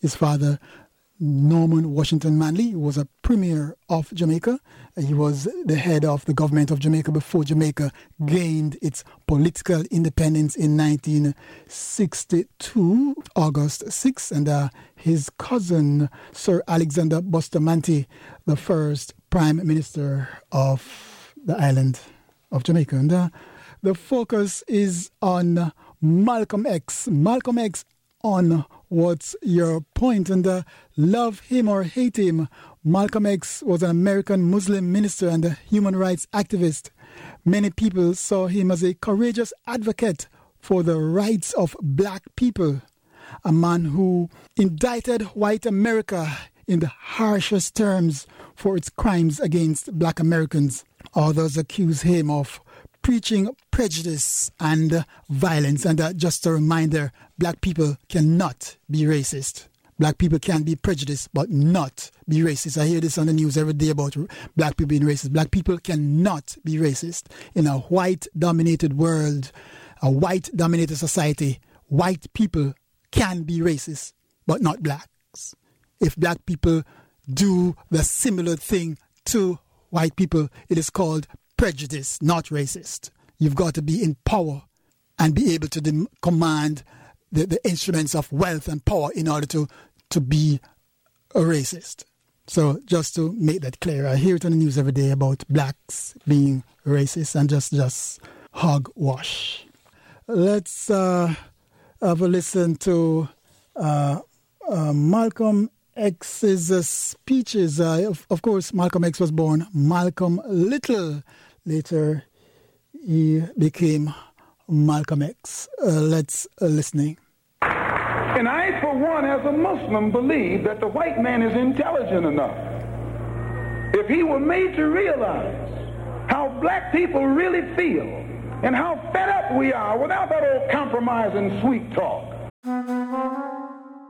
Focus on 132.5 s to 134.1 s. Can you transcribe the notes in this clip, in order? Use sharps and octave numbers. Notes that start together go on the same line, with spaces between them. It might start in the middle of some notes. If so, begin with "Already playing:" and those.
B3
B3
C4
C#4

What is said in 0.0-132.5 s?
His father Norman Washington Manley was a premier of Jamaica. He was the head of the government of Jamaica before Jamaica gained its political independence in 1962, August 6. And uh, his cousin, Sir Alexander Bustamante, the first prime minister of the island of Jamaica. And uh, the focus is on Malcolm X. Malcolm X on what's your point and uh, love him or hate him. Malcolm X was an American Muslim minister and a human rights activist. Many people saw him as a courageous advocate for the rights of black people. A man who indicted white America in the harshest terms for its crimes against black Americans. Others accuse him of preaching prejudice and violence. And uh, just a reminder black people cannot be racist. Black people can be prejudiced, but not be racist. I hear this on the news every day about black people being racist. Black people cannot be racist. In a white dominated world, a white dominated society, white people can be racist, but not blacks. If black people do the similar thing to white people, it is called prejudice, not racist. You've got to be in power and be able to dem- command the, the instruments of wealth and power in order to, to be a racist. So just to make that clear, I hear it on the news every day about blacks being racist and just just hogwash. Let's uh, have a listen to uh, uh, Malcolm X's uh, speeches. Of, of, course, Malcolm X was born Malcolm Little. Later, he became Malcolm X. Uh, let's uh, listening. And I, for one, as a Muslim, believe that the white man is intelligent enough. If he were made to realize how black people really feel and how fed up we are without that old compromise and sweet talk.